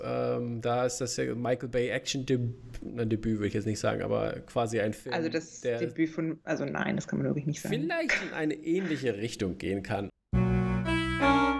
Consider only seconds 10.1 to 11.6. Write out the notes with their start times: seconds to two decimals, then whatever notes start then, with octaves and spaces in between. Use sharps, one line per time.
10.33 B1 A#2 F#3
10.85 E4
11.21 C#4 D4 A#4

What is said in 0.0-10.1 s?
Ähm, da ist das ja Michael Bay Action-Debüt, Debüt würde ich jetzt nicht sagen, aber quasi ein Film. Also das der Debüt von, also nein, das kann man wirklich nicht sagen. Vielleicht in eine ähnliche Richtung gehen kann.